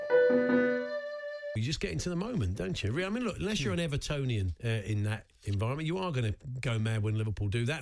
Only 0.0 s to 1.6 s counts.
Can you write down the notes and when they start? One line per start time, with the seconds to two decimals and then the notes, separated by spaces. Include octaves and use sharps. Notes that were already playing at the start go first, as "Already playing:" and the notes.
Already playing: D5
0.10 B4
0.30 B3
0.49 B3